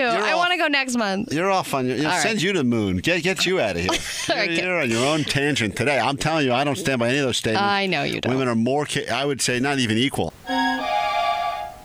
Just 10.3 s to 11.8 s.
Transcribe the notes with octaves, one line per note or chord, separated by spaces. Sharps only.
C4 F#5 A#5 G#6
D#5 F5 F#5 G#5 D6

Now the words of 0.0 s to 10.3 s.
you're I want to go next month. You're off on your. It right. sends you to the moon. Get get you out of here. You're, Okay. you're on your own tangent today. I'm telling you, I don't stand by any of those statements. I know you don't. Women are more. Ca- I would say not even equal.